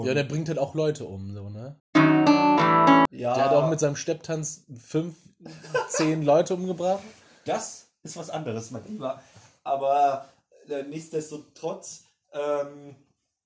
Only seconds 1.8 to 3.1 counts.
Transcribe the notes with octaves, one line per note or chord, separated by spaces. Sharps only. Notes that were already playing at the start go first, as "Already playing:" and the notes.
F#2 D#3 F#3 D#4
D4
A2 E3 G3
C#4